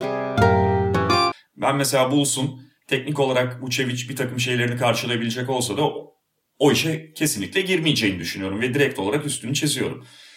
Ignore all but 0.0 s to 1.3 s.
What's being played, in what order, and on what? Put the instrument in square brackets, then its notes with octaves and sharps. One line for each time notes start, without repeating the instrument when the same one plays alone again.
[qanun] C3 G3 G#4
[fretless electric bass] F#2 A2 [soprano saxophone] G4 [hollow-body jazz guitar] A#4 F5
[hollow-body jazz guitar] E3 [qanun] C#4
[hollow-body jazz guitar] F4 G4 [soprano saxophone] D6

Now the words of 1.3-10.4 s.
Ben mesela Bulls'un teknik olarak Vucevic bir takım şeylerini karşılayabilecek olsa da o, işe kesinlikle girmeyeceğini düşünüyorum ve direkt olarak üstünü çiziyorum.